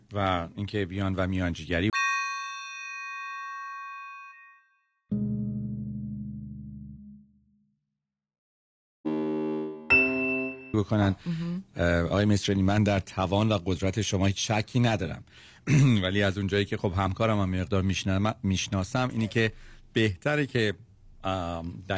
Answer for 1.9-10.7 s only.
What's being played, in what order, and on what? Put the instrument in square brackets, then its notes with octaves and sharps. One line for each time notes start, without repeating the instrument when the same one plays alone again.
[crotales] C#6 G6 A#6 D#7 E7
[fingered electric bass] D2 B2 G#3
[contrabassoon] D#2
[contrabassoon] C3 [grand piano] E7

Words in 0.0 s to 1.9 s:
و اینکه بیان و میانجیگری